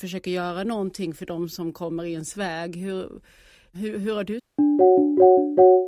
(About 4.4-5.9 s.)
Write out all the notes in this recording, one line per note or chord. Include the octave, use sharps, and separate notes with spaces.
D4
F#4 C#5 F#5
D4
F#4 C#5 F#5
D4
F#4 C#5 F#5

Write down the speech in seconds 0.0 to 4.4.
försöker göra någonting för de som kommer i ens väg. Hur, hur, hur har du